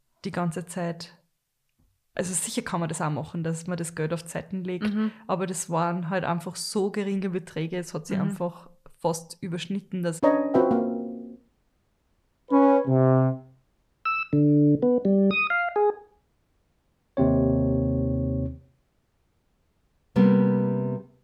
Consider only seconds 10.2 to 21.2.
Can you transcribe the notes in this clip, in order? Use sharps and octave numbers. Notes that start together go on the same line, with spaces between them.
C#4 D4 B4 C#5 D#5 A#5
C4 F4 F#4 B4 E5 G5
A#3 F5
C#4 B4
C3
E6
D3
B3
G3
D#6
F5
G#4
D#2 C3 C4 C#5
C3 G3 A#3 B3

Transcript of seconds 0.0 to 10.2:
die ganze Zeit also sicher kann man das auch machen, dass man das Geld auf Zeiten legt, aber das waren halt einfach so geringe Beträge, es hat sich einfach fast überschnitten, dass